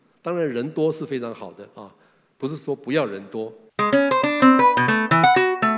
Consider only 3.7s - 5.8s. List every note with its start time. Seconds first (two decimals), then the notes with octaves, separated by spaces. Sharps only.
3.79 G#3
3.93 C#4
4.11 C5
4.23 D4
4.42 C4
4.59 B4
4.77 B2
4.88 A3
5.11 E3
5.23 F#5
5.36 F#4
5.62 A3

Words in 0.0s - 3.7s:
当然人多是非常好的啊，不是说不要人多，